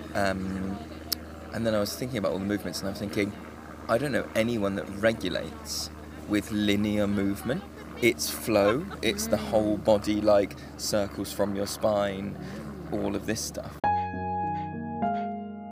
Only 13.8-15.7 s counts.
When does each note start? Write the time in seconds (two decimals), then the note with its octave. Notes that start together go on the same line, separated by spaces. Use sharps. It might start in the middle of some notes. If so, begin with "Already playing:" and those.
13.84 F#2 G#5
14.13 F#2
14.43 D#3
14.73 A#3
15.02 G#3 F5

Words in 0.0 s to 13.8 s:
um, and then I was thinking about all the movements, and I was thinking, I don't know anyone that regulates with linear movement. It's flow. It's the whole body, like circles from your spine, all of this stuff,